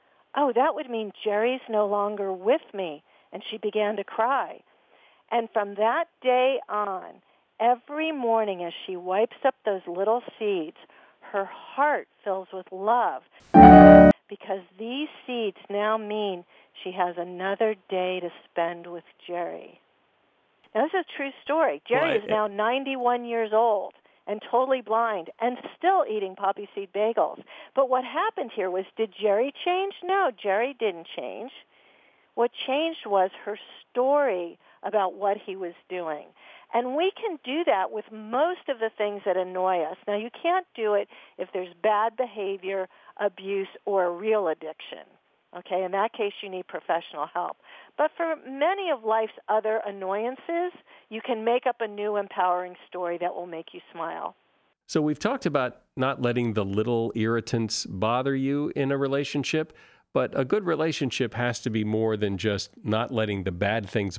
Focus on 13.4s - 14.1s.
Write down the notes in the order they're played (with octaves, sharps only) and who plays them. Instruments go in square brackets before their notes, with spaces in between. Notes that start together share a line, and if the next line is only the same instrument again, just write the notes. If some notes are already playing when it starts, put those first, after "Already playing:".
[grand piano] D2 D3 F#3 A3 G5
F#5
D#5
D5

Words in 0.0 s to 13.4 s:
oh, that would mean Jerry's no longer with me. And she began to cry. And from that day on, every morning as she wipes up those little seeds, her heart fills with love